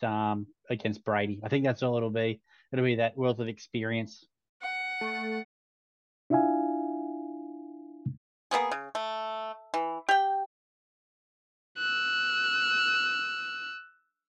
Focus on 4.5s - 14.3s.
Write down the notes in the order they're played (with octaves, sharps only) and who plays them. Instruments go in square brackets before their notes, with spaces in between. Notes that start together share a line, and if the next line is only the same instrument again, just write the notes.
[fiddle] F#5
[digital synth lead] A3
[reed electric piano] D4 E4 F4 E5 F5 G#5
[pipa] A#3 B3 C#4 G#4
C#3
A3
E3
G4 G5
[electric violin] E6 F#6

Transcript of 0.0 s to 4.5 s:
um against Brady. I think that's all it'll be. It'll be that wealth of experience